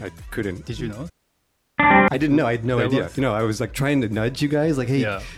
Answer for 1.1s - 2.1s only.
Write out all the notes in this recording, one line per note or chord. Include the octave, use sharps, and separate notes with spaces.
D4
G3 C4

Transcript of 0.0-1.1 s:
I couldn't. Did you know?